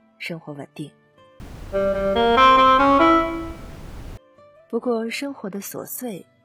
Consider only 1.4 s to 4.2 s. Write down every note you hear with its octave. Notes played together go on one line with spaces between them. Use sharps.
G3
G3
A#3
C4
C4
C#4
E4